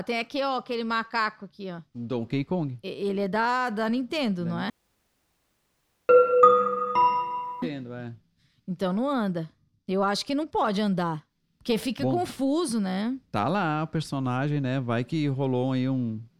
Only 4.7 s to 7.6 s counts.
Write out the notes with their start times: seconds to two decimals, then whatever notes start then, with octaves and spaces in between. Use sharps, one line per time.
6.09 B4
6.43 D#6
6.95 B5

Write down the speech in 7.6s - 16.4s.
Nintendo, é? Então não anda. Eu acho que não pode andar. Porque fica Bom. confuso, né? Tá lá o personagem, né? Vai que rolou aí um,